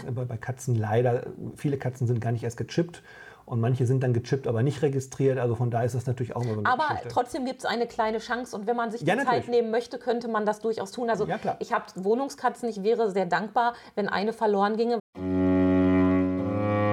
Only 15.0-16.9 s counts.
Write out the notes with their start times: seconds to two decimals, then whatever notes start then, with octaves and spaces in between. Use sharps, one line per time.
15.20 F#2
16.42 G#2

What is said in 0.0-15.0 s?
Bei Katzen leider, viele Katzen sind gar nicht erst gechippt und manche sind dann gechippt, aber nicht registriert. Also von da ist das natürlich auch immer so eine Aber Geschichte. trotzdem gibt es eine kleine Chance und wenn man sich die Ja, Zeit natürlich. nehmen möchte, könnte man das durchaus tun. Also Ja, ich habe Wohnungskatzen, ich wäre sehr dankbar, wenn eine verloren ginge, Mhm.